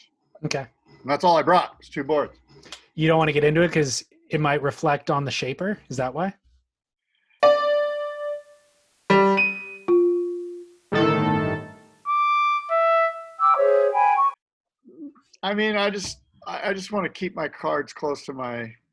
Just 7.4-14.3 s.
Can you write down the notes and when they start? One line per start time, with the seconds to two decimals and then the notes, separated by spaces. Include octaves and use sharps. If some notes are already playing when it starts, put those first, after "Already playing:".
7.43 D5
9.10 G3
9.37 D#7
9.88 F4
10.92 G1 A2 D#3 A4
12.08 D6
12.71 E5
13.40 G5 D6 E6
13.57 G#4 C5 C#5 E5
13.91 G5 G#5 B5
14.16 C#6